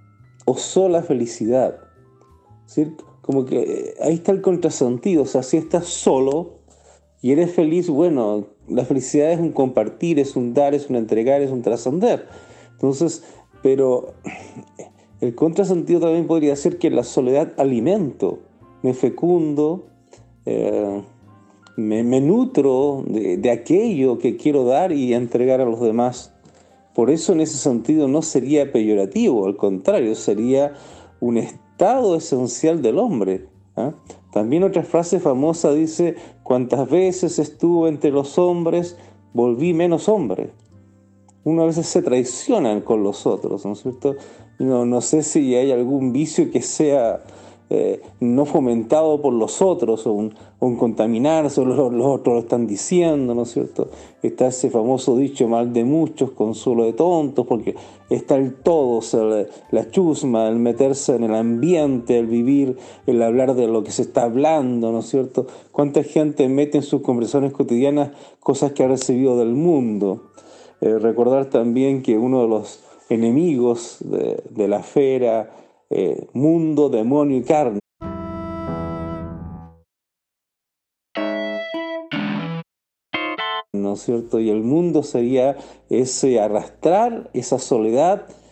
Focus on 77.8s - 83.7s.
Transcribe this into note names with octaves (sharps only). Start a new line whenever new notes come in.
D1 F2 G3 E4
E2
G#3 D#4 C#5 E5
E4
E2 D3 G#3 C#4 D4
E3
D#4 F4 C5 C#5
A4 E5 F#5 A5 C6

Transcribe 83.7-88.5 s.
¿no es cierto? Y el mundo sería ese arrastrar esa soledad